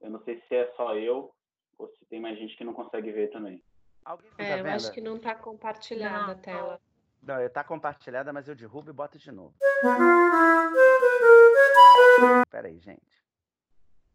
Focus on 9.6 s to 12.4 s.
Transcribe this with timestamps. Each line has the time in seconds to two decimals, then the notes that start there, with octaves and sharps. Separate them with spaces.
9.61 C#5
9.82 B3
9.98 F4
10.31 E4
10.75 C5
11.01 B4
11.21 A#4
11.54 C#5
11.75 B5
11.97 B4
12.20 B3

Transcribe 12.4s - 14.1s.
Pera aí, gente.